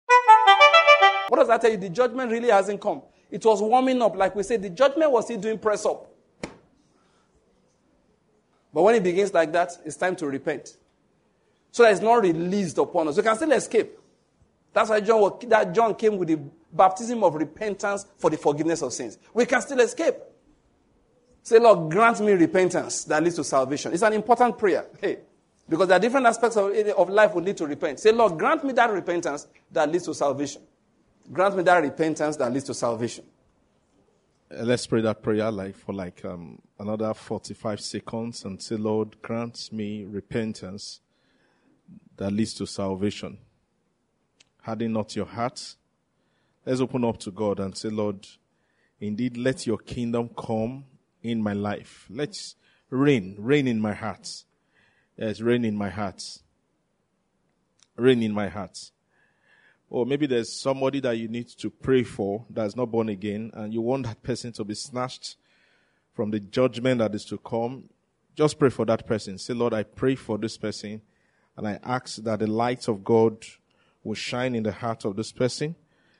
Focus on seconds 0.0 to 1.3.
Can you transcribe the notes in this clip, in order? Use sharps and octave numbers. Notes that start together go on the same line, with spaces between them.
B4
A4
G4
D5
E5
D5
G4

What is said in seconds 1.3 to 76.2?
What does that tell you? The judgment really hasn't come. It was warming up. Like we said, the judgment was still doing press up. But when it begins like that, it's time to repent. So that it's not released upon us. We can still escape. That's why John, that John came with the baptism of repentance for the forgiveness of sins. We can still escape. Say, Lord, grant me repentance that leads to salvation. It's an important prayer. Hey, because there are different aspects of, of life will need to repent. Say, Lord, grant me that repentance that leads to salvation. Grant me that repentance that leads to salvation. Uh, let's pray that prayer like for like um, another 45 seconds and say, Lord, grant me repentance that leads to salvation. Harden not your heart. Let's open up to God and say, Lord, indeed, let your kingdom come in my life. Let's reign, reign in my heart. Yes, reign in my heart. Reign in my heart. Or oh, maybe there's somebody that you need to pray for that's not born again and you want that person to be snatched from the judgment that is to come. Just pray for that person. Say, Lord, I pray for this person and I ask that the light of God will shine in the heart of this person,